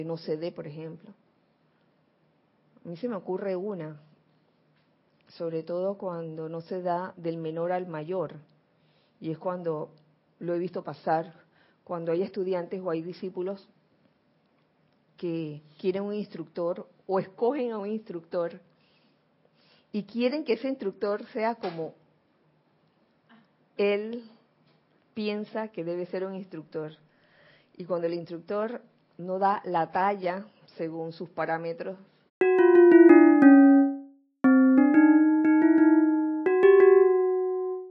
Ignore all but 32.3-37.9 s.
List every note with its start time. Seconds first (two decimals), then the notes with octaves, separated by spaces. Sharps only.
32.41 F#4
32.59 F4
32.75 F4
32.92 E4
33.09 D4
33.42 C#4
34.44 C4
34.78 D4
34.94 D#4
35.45 D#4
35.62 E4
35.78 D#4
36.46 F#4
36.63 G4
36.80 F#4